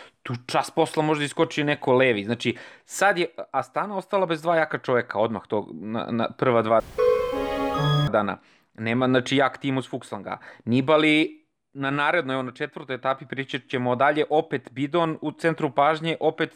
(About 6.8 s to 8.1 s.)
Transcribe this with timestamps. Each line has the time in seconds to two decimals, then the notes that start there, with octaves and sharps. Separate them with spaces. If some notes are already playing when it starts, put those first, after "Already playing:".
6.98 A4 B4 C5 C#6
7.32 C#4 G#4 D#5
7.74 D3 D#6 G#6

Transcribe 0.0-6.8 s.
tu čas posla možda iskoči neko levi. Znači, sad je Astana ostala bez dva jaka čoveka odmah to na, na prva dva